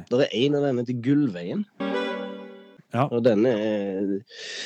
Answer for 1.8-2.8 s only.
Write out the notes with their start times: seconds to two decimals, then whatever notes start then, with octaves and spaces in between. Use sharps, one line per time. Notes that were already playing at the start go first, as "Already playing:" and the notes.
Already playing: G3 A#3 C#4
1.94 B4